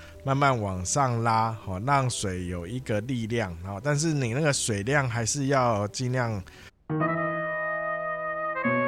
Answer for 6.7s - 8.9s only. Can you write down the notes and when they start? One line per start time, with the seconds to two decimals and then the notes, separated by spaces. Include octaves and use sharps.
6.89 D#3
7.00 E3 D#5
7.08 E5
7.16 D#5
8.55 C5
8.64 B2 C#5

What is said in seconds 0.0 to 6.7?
慢慢往上拉，哦，让水有一个力量，哈，但是你那个水量还是要尽量，